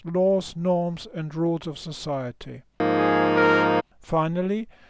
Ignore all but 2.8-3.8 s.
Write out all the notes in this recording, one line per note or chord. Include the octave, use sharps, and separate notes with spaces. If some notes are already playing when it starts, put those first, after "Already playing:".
Already playing: G#2 F3 A#3 D#4
G#4
A#4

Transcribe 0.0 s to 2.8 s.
laws, norms, and rules of society.